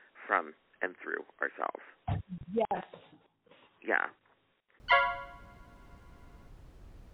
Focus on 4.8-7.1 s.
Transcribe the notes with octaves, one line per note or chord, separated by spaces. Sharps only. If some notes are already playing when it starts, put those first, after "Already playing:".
C#5 F5 B5 C6 F#6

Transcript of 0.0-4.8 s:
from and through ourselves. Yes. Yeah.